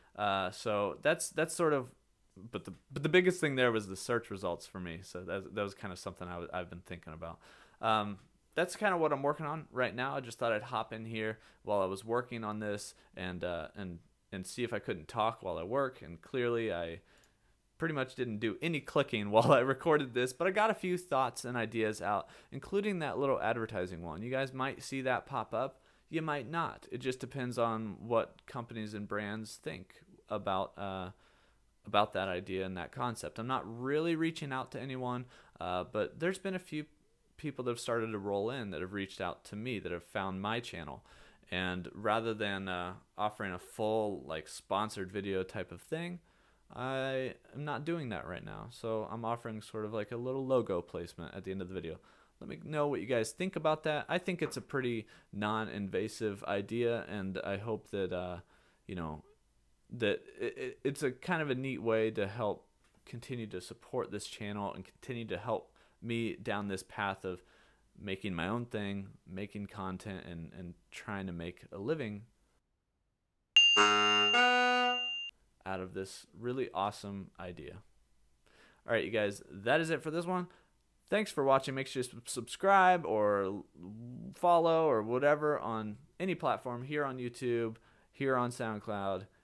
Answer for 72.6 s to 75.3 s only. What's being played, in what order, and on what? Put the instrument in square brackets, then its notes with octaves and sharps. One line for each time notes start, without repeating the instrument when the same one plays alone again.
[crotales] F7
[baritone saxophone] G#2
B3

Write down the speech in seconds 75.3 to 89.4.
out of this really awesome idea. All right, you guys, that is it for this one. Thanks for watching. Make sure you subscribe or follow or whatever on any platform here on YouTube, here on SoundCloud